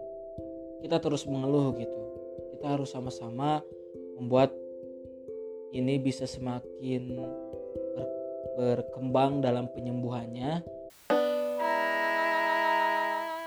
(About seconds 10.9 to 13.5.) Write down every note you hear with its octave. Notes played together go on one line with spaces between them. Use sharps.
B3 D4
G#3 E4 A#5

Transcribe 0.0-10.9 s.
kita terus mengeluh gitu. Kita harus sama-sama membuat ini bisa semakin ber, berkembang dalam penyembuhannya.